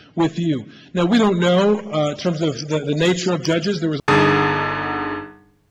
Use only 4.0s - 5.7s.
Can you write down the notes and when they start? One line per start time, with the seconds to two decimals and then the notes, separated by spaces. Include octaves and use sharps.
4.08 G1 D3 D#4 G#4 A5 D#6